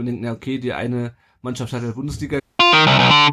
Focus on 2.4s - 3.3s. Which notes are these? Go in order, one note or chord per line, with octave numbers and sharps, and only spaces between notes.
F4
D#3
C2
B1
D3